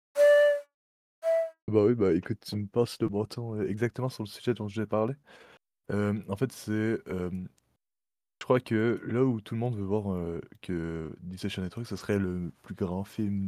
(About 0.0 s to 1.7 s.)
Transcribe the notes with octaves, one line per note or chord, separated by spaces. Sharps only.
D5
E5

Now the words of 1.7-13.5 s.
bah oui, bah écoute, tu me passes le bâton euh, exactement sur le sujet dont je vais parler. En fait, c'est. je crois que là où tout le monde veut voir que Dissection Network, ce serait le plus grand film